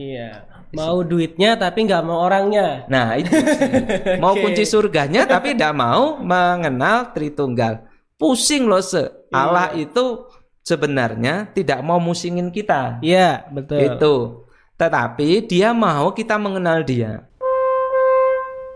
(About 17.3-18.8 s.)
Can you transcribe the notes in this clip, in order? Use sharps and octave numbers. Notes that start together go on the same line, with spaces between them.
C5
C5